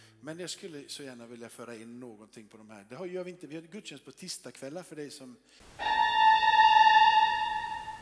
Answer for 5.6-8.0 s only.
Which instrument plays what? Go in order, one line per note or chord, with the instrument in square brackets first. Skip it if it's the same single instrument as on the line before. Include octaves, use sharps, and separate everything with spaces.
[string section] A5 A#5